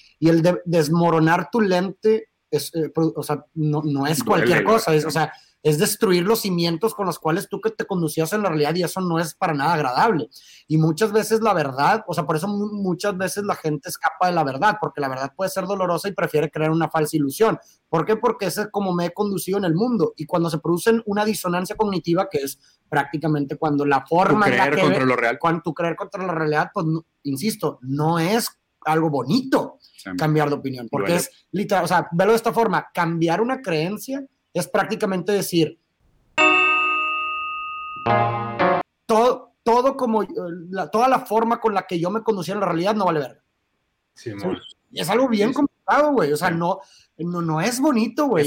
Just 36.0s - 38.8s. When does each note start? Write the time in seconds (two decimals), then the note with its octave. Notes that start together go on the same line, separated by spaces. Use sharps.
36.38 D#4 F#4 D#6 E7 F7
38.06 A#2 G#3
38.59 F3 F#3 D4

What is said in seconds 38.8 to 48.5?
todo, todo como, eh, toda la forma con la que yo me conducía en la realidad no vale verga. Sí, es algo bien complicado, güey. O sea, no, no, no es bonito, güey.